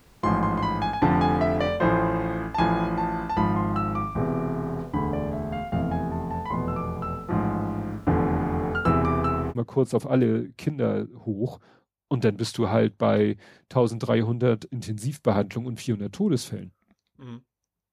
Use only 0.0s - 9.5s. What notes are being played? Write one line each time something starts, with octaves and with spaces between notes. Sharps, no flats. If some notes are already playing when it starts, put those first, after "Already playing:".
A1 G#2 F3 C6
C6
C6
B5
G#5
G#5
F1 F2 D3 F3 A5
G#5
E5
D5
A1 A2 F3 C5
A5
A1 A2 F3 G#5
A5
A5
G#1 G#2 F3 B5
C6
E6
D6
E1 E2 C3
E1 D2 D3 B5
D5
E5
F5
F1 E2 C3 E3 F5
F5
G#5
A5
A5
B5
F1 E2 B2 C6
E6
D6
E6
A1 G#2 F3
F1 E2 D3 F3
F6
E1 E2 C3 E3 E6
D6
E6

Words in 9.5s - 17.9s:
mal kurz auf alle Kinder hoch und dann bist du halt bei 1300 Intensivbehandlungen und 400 Todesfällen. Mhm.